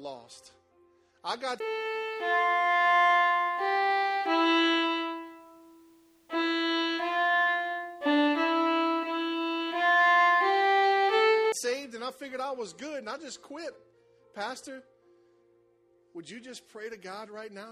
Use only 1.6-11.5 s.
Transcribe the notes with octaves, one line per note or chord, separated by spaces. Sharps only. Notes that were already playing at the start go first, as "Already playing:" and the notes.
Already playing: A4
F4
G4
E4
E4
F4
D4
E4
E4
F4
G4
A4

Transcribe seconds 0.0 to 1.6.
lost. I got